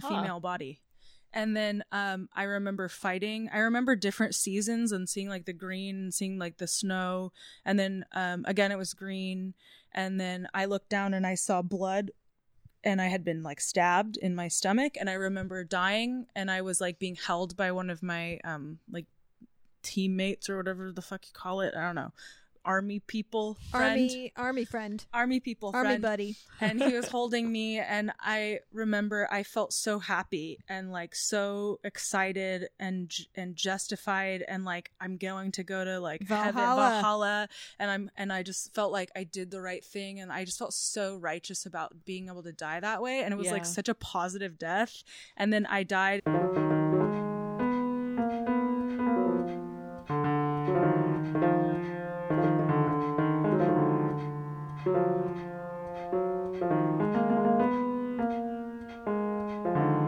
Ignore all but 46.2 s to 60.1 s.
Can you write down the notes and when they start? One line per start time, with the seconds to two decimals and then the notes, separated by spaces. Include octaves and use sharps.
46.26 D#3
46.34 F3
46.41 F#3
46.56 D#3
46.70 D#3
46.92 F#3
47.00 G#3
47.59 B3
48.17 A#3
48.46 B3
48.99 B3
49.06 A#3
49.16 F#3
49.26 F3
50.09 D3
50.24 D3
50.68 F#3
50.75 F3
50.82 D#3
51.35 D#3
51.42 F3
52.30 D#3
52.37 F3
52.44 D#3
52.59 D#3
52.69 D3
52.88 D3
53.18 D#3
53.44 G#3
53.52 F#3
53.60 F3
53.69 D#3
53.76 D3
54.86 F#3
54.94 F3
56.12 F#3
56.61 F3
56.71 D#3
57.00 G#3
57.15 A#3
57.30 A#3
57.37 G#3
57.45 A#3
57.59 B3
58.19 A#3
59.07 G#3
59.65 F3
59.75 D3
59.81 D#3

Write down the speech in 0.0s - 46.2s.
a Huh. female body and then um, I remember fighting. I remember different seasons and seeing like the green, and seeing like the snow, and then um, again it was green. And then I looked down and I saw blood, and I had been like stabbed in my stomach. And I remember dying, and I was like being held by one of my um like teammates or whatever the fuck you call it. I don't know, army people, friend, Army, army friend, army people, army friend. buddy. and he was holding me and i remember i felt so happy and like so excited and and justified and like i'm going to go to like heaven Valhalla. valhalla. And i'm and i just felt like i did the right thing and i just felt so righteous about being able to die that way. And it was like such a positive death. And then i died